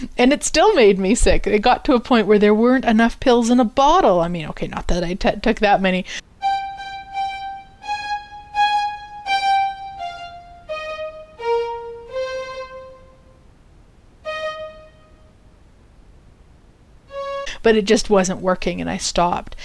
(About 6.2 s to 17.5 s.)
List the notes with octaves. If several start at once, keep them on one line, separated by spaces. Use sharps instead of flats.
G5
G5
G5
G#5
G#5
G5
F5
D#5
A#4
C5
D#5
C#5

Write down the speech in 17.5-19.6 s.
but it just wasn't working and I stopped.